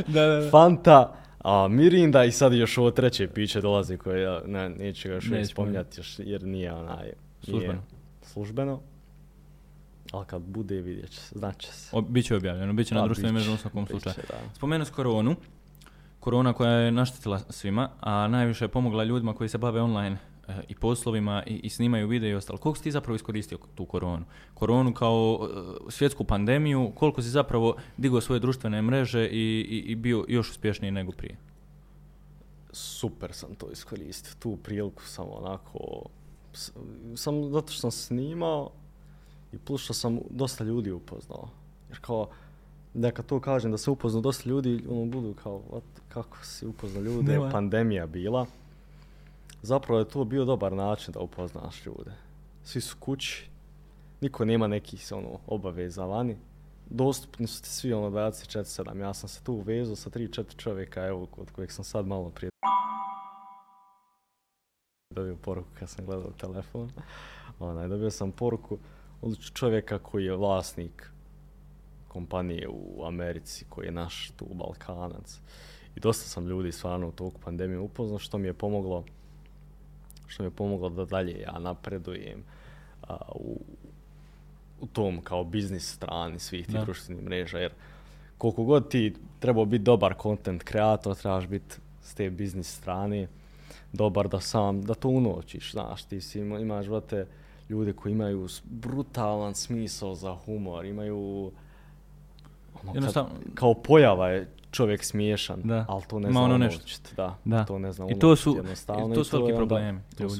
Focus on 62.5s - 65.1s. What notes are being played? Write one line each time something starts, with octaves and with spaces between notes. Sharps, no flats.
G5 B5 D6 D#6